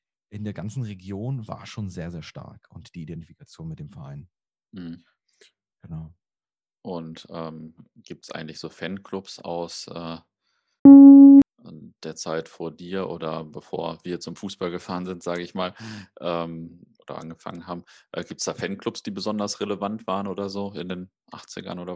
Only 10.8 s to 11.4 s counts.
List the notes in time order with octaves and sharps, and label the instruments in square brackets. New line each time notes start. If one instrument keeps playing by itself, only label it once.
[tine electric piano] C#4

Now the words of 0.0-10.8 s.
in der ganzen Region war schon sehr, sehr stark und die Identifikation mit dem Verein. Mhm. Genau. Und ähm, gibt es eigentlich so Fanclubs aus äh,